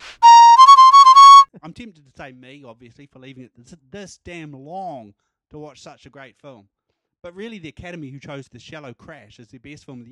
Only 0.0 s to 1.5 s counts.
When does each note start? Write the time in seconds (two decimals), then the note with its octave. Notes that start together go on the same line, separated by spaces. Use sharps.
0.23 A#5
0.58 C6
0.67 C#6
0.77 C6
0.92 C#6
1.05 C6
1.15 C#6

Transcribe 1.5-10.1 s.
I'm tempted to say me, obviously, for leaving it this, this damn long to watch such a great film. But really, the Academy who chose The Shallow Crash as their best film of the